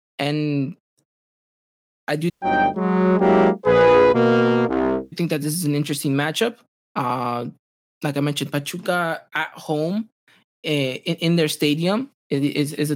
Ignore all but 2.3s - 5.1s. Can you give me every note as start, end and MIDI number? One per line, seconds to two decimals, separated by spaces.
2.43 2.67 31
2.43 2.67 38
2.43 2.67 54
2.43 2.67 63
2.43 2.67 79
2.76 3.18 54
2.76 3.18 56
3.20 3.48 54
3.20 3.48 56
3.20 3.48 58
3.20 3.48 62
3.20 3.48 64
3.20 3.48 67
3.66 4.11 34
3.66 4.11 68
3.66 4.11 71
4.14 4.67 47
4.14 4.67 58
4.68 4.97 36